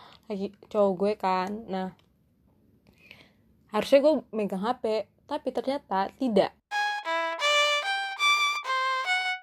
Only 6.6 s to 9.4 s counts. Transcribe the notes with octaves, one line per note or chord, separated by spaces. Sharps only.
G#5
E4
D5
G5
D6
C5
F#5